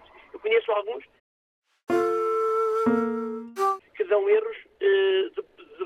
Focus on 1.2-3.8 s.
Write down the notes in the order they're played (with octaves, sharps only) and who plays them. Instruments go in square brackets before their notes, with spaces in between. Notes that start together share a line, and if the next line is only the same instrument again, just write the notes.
[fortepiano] F4 [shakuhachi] A4
[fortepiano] A#3
[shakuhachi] G4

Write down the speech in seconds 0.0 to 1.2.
Eu conheço alguns